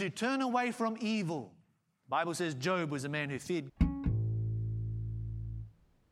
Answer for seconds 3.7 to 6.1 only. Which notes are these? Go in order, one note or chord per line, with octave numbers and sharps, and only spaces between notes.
C#4
A1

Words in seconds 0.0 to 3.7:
to turn away from evil. Bible says Job was a man who feared